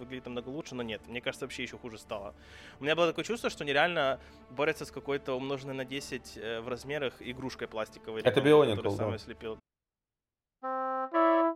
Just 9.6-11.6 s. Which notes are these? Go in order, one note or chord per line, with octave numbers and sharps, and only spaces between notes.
C4
E4 C#5 D5 E5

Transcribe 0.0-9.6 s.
выглядеть намного лучше, но нет. Мне кажется, вообще еще хуже стало. У меня было такое чувство, что нереально борется с какой-то умноженной на 10 э, в размерах игрушкой пластиковой. Это Бионикл, да? Слепил.